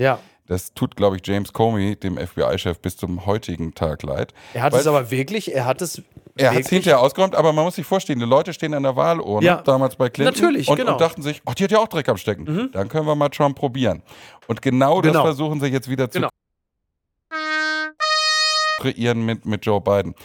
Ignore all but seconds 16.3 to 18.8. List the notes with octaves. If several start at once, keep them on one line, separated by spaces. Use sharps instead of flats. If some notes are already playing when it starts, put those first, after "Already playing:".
D#4
D#5